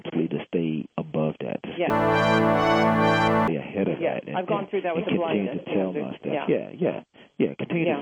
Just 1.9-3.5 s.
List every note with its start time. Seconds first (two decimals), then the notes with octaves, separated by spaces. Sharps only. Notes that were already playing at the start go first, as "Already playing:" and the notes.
Already playing: A2 E3 A3 D4
2.07 G5
2.52 F#5
2.96 G5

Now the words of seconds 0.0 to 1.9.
mentally to stay above that, to yes.